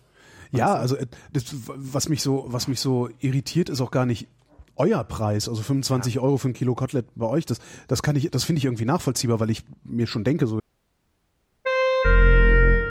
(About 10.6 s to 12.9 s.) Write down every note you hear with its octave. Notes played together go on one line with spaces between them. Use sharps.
C5
F1 A#4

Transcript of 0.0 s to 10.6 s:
Ja, also äh, das, was mich so, was mich so irritiert, ist auch gar nicht euer Preis, also 25 Euro für ein Kilo Kotelett bei euch. Das, das kann ich, das finde ich irgendwie nachvollziehbar, weil ich mir schon denke, so